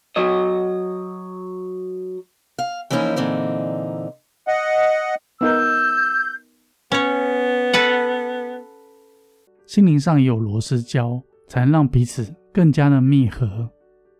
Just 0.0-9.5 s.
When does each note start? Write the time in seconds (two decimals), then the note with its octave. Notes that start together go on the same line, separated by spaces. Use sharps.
0.16 F#3 D#5
2.59 F5
2.90 E3 F3 A#3 C#4 D#4 E4
3.16 A#2 D3 E3 C4 D#4
4.47 D#5 F#5
5.41 B3 D#4 A#4 E6 G6
6.92 B3 C#4 C#5
7.73 A4 B4 F#5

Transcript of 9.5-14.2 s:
心灵上也有螺丝胶，才能让彼此更加的密合。